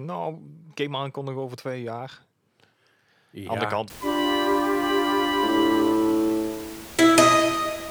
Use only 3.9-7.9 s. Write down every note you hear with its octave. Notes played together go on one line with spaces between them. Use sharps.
D4 F4 G4 B5
B5
A2
E4
D#5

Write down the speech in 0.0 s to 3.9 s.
nou, game aankondigen over twee jaar. Ja. Aan de andere kant,